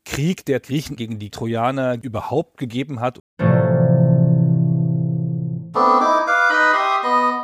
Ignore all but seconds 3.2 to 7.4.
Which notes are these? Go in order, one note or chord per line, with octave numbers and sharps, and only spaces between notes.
A2 C3 E3 F3 G3 A3
A3 B3 C4 D4
D#4 E4 D6
B4 F5 D6
D#4 B4 D#5 B5
G4 E5 C6 D#6
B3 D#5